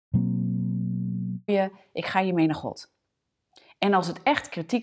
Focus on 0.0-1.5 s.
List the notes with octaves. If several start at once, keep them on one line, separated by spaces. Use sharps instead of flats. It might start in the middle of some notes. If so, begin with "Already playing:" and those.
B2 F#3 A#3 C4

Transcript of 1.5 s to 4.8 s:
je, ik ga je mee naar God. En als het echt kritiek